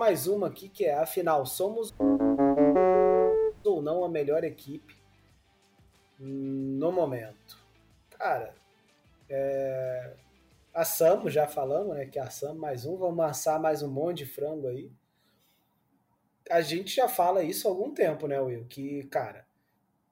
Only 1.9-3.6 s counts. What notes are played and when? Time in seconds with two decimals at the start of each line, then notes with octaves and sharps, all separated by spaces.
2.00 G#2 C#4
2.19 A2 C#4
2.38 C#3 C#4
2.56 D3 C#4
2.75 F#3 G#4
2.85 F#4
2.94 G#4
3.13 A4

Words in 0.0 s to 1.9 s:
mais uma aqui que é: afinal, somos